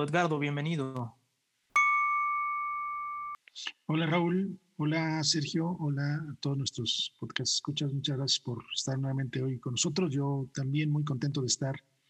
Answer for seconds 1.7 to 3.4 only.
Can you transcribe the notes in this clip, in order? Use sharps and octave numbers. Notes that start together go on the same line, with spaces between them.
D6 C#7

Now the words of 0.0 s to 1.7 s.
Edgardo, bienvenido.